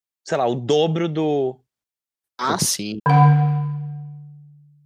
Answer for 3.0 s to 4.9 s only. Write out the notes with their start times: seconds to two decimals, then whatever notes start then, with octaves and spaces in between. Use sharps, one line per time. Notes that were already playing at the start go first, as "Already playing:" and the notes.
3.06 D3 F#5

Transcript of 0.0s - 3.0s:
sei lá, o dobro do. Ah, sim.